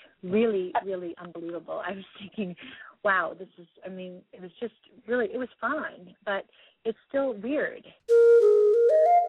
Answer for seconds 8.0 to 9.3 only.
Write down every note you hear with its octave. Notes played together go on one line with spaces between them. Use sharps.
A#4
G#4
A#4
D#5
F5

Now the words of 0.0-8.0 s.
really, really unbelievable. I was thinking, "Wow, this is." I mean, it was just really, it was fun, but it's still weird.